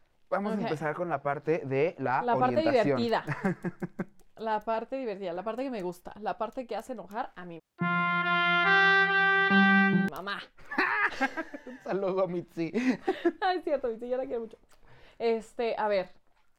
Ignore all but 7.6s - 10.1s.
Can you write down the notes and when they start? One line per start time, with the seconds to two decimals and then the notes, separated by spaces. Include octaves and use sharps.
7.81 F3 F4
8.24 F4
8.65 G4
9.08 G4
9.50 G3 G4
9.93 F3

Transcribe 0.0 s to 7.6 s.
vamos Ok. a empezar con la parte de la, La parte orientación. divertida. La parte divertida, la parte que me gusta, la parte que hace enojar a mi